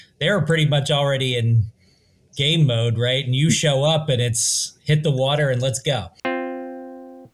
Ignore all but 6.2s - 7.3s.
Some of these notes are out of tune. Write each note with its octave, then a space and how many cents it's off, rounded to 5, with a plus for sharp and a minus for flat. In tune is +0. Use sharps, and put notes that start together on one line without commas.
C4 +0 F4 +0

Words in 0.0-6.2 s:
they were pretty much already in game mode, right? And you show up and it's hit the water and let's go.